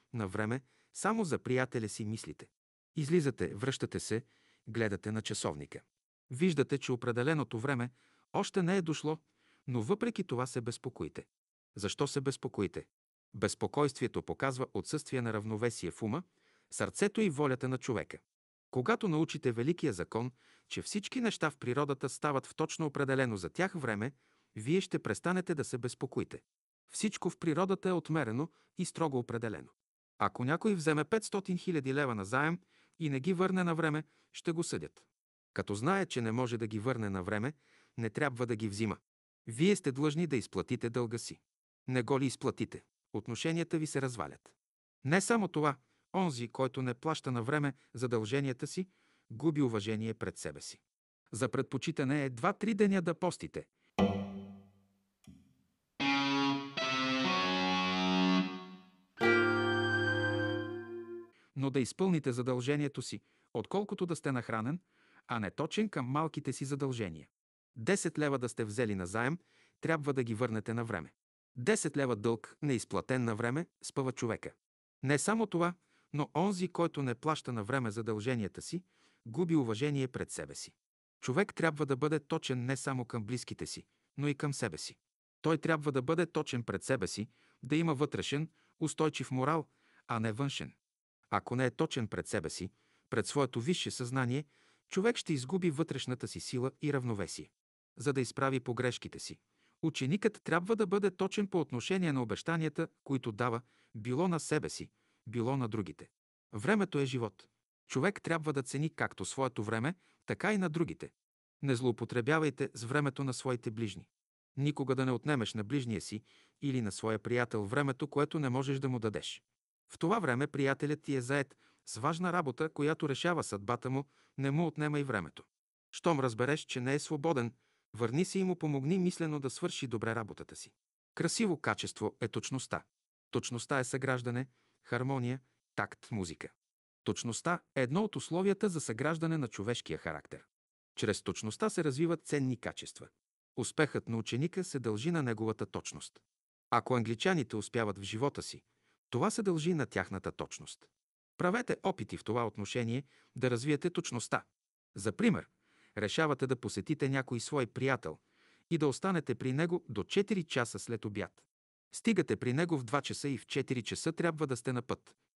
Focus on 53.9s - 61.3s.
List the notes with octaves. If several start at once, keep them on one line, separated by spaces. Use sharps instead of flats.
G2
C#3
C4 E5
F#3 C#4
G#2 A#3 F4 G4 A#4 G6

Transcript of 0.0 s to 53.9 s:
на време, само за приятеля си мислите. Излизате, връщате се, гледате на часовника. Виждате, че определеното време още не е дошло, но въпреки това се безпокоите. Защо се безпокоите? Безпокойствието показва отсъствие на равновесие в ума, сърцето и волята на човека. Когато научите великия закон, че всички неща в природата стават в точно определено за тях време, вие ще престанете да се безпокоите. Всичко в природата е отмерено и строго определено. Ако някой вземе 500 000 лева на заем и не ги върне на време, ще го съдят. Като знае, че не може да ги върне на време, не трябва да ги взима. Вие сте длъжни да изплатите дълга си. Не го ли изплатите, отношенията ви се развалят. Не само това, онзи, който не плаща на време задълженията си, губи уважение пред себе си. За предпочитане е два-три деня да постите,